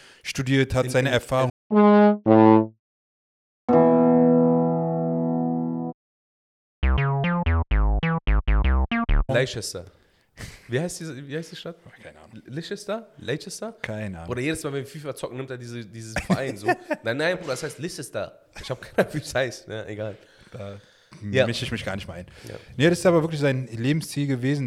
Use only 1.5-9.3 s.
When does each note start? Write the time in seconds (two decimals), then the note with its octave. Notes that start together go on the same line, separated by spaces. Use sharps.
1.72 G#3
2.27 A2
3.69 B2 E3
6.83 C2
6.98 C#3
7.24 F3
7.46 E2
7.71 G#1
8.03 E3
8.27 G#1
8.48 G#1
8.64 C2
8.91 A#3
9.09 D1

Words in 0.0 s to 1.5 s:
studiert, hat seine in, Erfahrung.